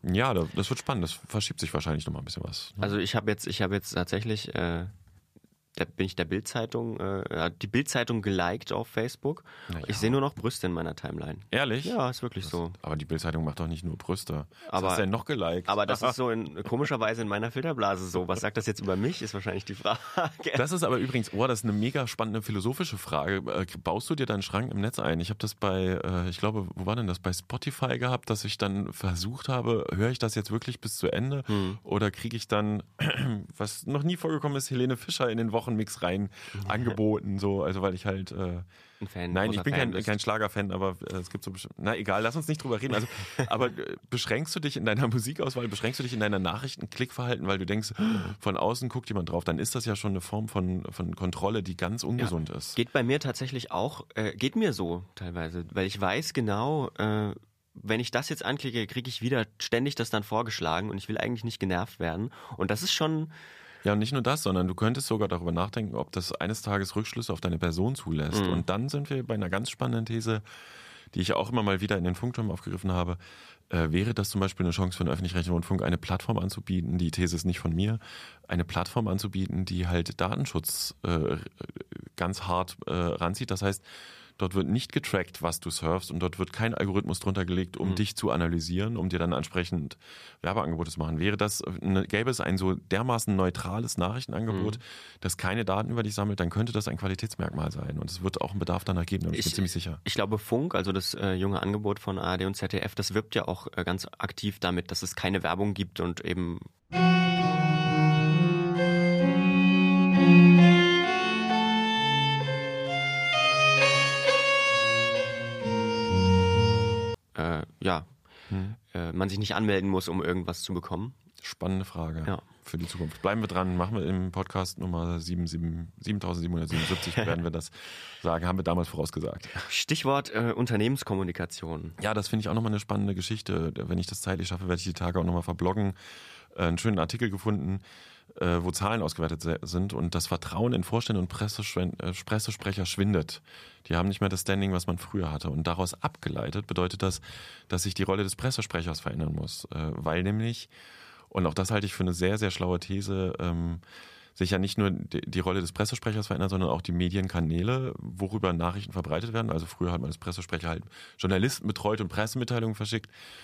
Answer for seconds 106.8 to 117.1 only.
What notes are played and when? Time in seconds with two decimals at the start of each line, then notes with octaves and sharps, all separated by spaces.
106.93 F3 F#4
107.39 D#3 F#4
107.85 D#3
108.31 F3
108.76 C5
109.22 F#3 C#4
109.68 F#3
110.13 F3 C#4
110.59 F3 F4
111.05 A3 F#4
111.51 A4
111.96 C#3
112.42 C5
112.88 F5
113.33 C#3 D#5
113.79 C#5
114.26 C#5
114.71 A#2
115.16 C5
115.62 A2 A#4
116.08 F#2
116.54 A2